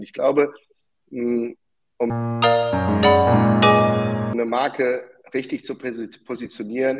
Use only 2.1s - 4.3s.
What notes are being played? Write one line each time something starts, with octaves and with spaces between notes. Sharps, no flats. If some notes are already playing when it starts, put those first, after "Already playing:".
Already playing: A#2
A#4 D5 F5 A#5 D#6
F#2
G#2
F#2 G#4 D5 F#5 B5
A#2
G#2
G#4 B4 D#5 G#5 D6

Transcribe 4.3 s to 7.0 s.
eine Marke richtig zu positionieren,